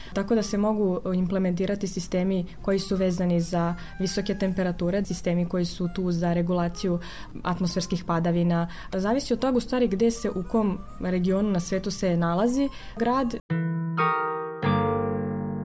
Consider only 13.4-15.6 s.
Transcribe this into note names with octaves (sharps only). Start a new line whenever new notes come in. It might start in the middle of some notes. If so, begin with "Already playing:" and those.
E3
G4 A#4 C#6 D#6 F6
G1 A#3 D6